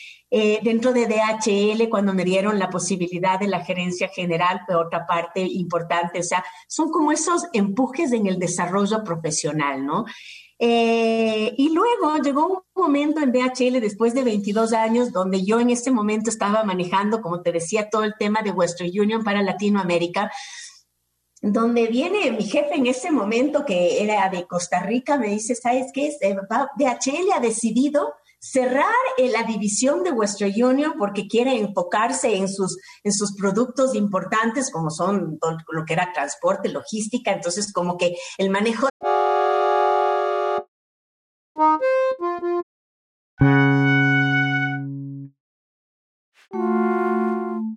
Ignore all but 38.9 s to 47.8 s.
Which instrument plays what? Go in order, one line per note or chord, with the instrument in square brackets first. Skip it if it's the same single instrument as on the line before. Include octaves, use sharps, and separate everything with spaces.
[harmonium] F#4 G#4 D5 F5 F#5 G#5
D#4
C5
F4
F4
[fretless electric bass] C#3 [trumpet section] F#5
[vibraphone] A3 [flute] F4 [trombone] F#4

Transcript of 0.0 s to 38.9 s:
Eh, dentro de DHL, cuando me dieron la posibilidad de la gerencia general, fue otra parte importante. O sea, son como esos empujes en el desarrollo profesional, ¿no? Eh, y luego llegó un momento en DHL después de 22 años donde yo en ese momento estaba manejando, como te decía, todo el tema de Western Union para Latinoamérica, donde viene mi jefe en ese momento que era de Costa Rica, me dice, ¿sabes qué? DHL ha decidido cerrar la división de Western Union porque quiere enfocarse en sus, en sus productos importantes como son lo que era transporte, logística, entonces como que el manejo